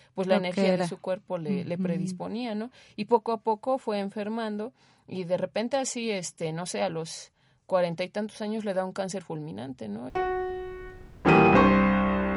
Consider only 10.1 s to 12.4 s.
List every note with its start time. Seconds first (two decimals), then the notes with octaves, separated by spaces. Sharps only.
10.15 F#4
11.25 D#1 E3 G3 A#3 G4 D#7
11.53 C2 G2 C5 C#6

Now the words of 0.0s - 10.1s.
pues, la energía de su cuerpo le, le predisponía, ¿no? Y poco a poco fue enfermando y de repente así, este, no sé, a los cuarenta y tantos años le da un cáncer fulminante, ¿no?